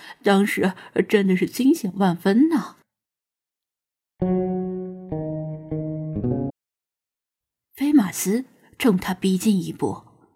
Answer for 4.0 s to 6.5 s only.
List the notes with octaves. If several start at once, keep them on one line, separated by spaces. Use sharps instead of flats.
F#3
D#3
D#3
G#2
B2
C#3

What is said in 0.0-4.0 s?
当时真的是惊险万分呢。